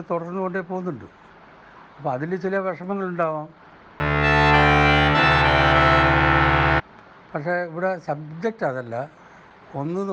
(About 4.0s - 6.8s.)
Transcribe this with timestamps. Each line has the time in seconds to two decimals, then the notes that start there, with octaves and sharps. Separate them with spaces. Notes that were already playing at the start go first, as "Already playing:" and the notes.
Already playing: D2 D3
4.22 E5 A5
4.52 D5 G5
5.13 D2 C3 E3 E5 A5
5.44 D5 G5
5.74 C5 E5